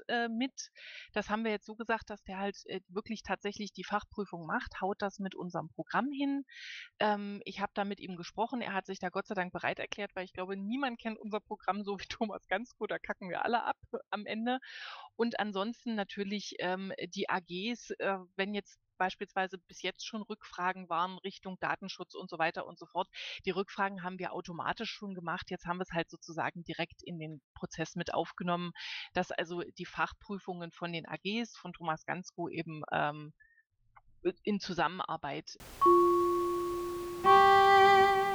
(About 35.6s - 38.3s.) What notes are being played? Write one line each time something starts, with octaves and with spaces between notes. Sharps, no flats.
F4 C#6
G4 C#6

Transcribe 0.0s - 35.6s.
äh, mit. Das haben wir jetzt so gesagt, dass der halt äh, wirklich tatsächlich die Fachprüfung macht, haut das mit unserem Programm hin. Ähm, ich habe da mit ihm gesprochen, er hat sich da Gott sei Dank bereit erklärt, weil ich glaube, niemand kennt unser Programm so wie Thomas Gansko, da kacken wir alle ab am Ende. Und ansonsten natürlich ähm, die AGs, äh, wenn jetzt beispielsweise bis jetzt schon Rückfragen waren Richtung Datenschutz und so weiter und so fort. Die Rückfragen haben wir automatisch schon gemacht. Jetzt haben wir es halt sozusagen direkt in den Prozess mit aufgenommen, dass also die Fachprüfungen von den AGs, von Thomas Gansko eben ähm, in Zusammenarbeit